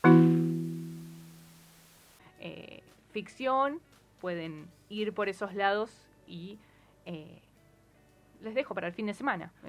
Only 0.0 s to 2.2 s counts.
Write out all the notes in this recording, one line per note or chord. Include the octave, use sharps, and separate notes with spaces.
E3 B3 E4 F#4